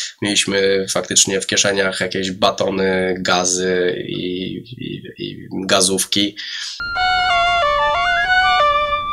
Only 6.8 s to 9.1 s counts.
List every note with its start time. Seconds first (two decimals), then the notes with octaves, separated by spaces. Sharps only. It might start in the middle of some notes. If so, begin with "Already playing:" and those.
Already playing: F6
6.97 F#5
7.29 F5 C#6
7.46 C#6
7.62 D5 C#6
7.79 A5
7.94 F5 C#6
8.05 F#6
8.17 G#6
8.27 F#5 F#6
8.43 D6
8.59 D5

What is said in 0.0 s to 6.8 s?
Mieliśmy faktycznie w kieszeniach jakieś batony, gazy i, i, i gazówki.